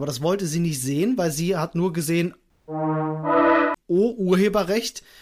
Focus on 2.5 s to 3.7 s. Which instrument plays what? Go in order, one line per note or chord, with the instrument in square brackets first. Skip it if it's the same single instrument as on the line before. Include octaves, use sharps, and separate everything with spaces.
[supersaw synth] D#3
D4 E4 B4 D#5 E5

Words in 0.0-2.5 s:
Aber das wollte sie nicht sehen, weil sie hat nur gesehen,